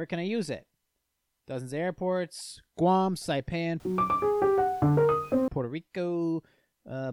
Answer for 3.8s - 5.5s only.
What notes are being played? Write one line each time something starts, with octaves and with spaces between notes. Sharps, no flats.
F#3
D6
D6
G#4
G4
F#5
D3
A#4
D#6
C4